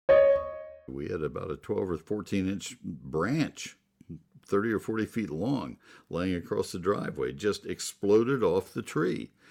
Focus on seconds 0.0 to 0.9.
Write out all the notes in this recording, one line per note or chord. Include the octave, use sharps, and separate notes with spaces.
C#5 D#5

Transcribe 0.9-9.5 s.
We had about a 12 or 14 inch branch, 30 or 40 feet long, laying across the driveway. It just exploded off the tree.